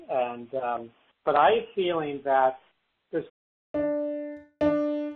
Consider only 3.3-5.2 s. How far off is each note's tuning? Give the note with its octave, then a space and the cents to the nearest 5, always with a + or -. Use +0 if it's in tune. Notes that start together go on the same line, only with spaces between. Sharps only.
D4 +5
D4 +15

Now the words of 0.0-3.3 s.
and um, but I have feeling that there's